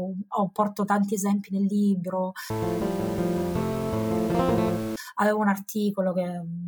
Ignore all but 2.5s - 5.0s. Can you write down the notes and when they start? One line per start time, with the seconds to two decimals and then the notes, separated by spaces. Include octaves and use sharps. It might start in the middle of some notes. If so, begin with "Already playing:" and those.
Already playing: A2 A3
2.62 F3
2.81 F3 G3
3.00 A2
3.18 F3
3.37 F2
3.55 C3 A3
3.74 F2
3.93 A2
4.11 F3
4.30 F3 A3
4.35 A#3
4.39 C4
4.49 A2 A#3
4.58 A3
4.68 A2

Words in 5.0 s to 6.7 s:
avevo un articolo che